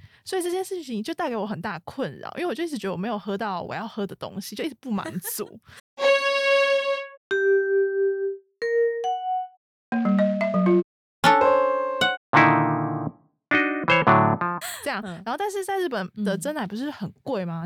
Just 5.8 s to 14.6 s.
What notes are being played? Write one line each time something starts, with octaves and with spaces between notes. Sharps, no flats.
C#5
G4
A#4
F#5
A#3
G3
D#5
E5
F#3
F4
C#4 D4 A4
C5 C#5
F#5
A#2 D3 D#3 D#4 E4
D4 D#4 F#4 D#5
E3 C5 C#5
A2 D3 F#3 D4
F3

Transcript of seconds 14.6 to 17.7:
这样。嗯然后，但是在日本的嗯真奶不是很贵吗？